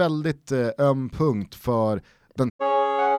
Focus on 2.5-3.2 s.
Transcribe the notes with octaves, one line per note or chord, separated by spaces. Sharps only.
C#4 G#4 C#5
F#5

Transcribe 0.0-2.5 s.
väldigt eh, öm punkt för den